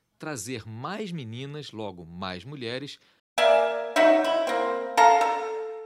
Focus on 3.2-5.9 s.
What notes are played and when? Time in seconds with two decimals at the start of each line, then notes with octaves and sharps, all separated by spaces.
3.38 A#3 D5 E5 G#5
3.96 F#3 D#4 C#5 E5
4.24 E4
4.47 A#3 C4
4.97 A4 F5 A5 A#5
5.21 A4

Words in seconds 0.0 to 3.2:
trazer mais meninas, logo mais mulheres,